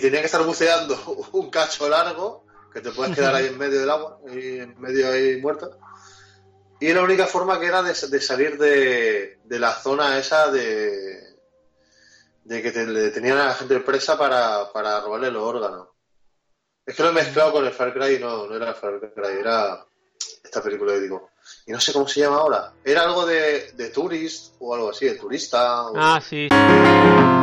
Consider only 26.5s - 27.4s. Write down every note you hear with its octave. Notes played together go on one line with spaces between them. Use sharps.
G#2 C#4
F3 G#3
G#2 F4
F3 G#3
C3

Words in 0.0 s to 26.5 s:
tenían que estar buceando un cacho largo, que te puedes quedar ahí en medio del agua, y en medio ahí muerto. Y la única forma que era de, de salir de, de la zona esa de, de que te, le tenían a la gente presa para, para robarle los órganos. Es que lo he mezclado con el Far Cry no, no era el Far Cry, era esta película que digo. Y no sé cómo se llama ahora. Era algo de, de Tourist o algo así, de turista. o- Ah, sí,